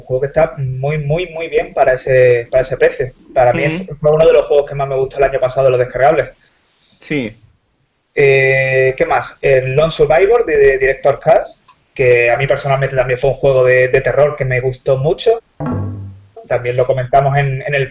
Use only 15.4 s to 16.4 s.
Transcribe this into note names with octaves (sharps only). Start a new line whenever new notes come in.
D3
B3
G2